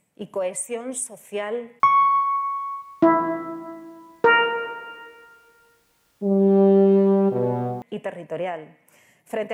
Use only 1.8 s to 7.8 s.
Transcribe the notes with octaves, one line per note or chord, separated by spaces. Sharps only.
C#6
E4
A#4
G3
B2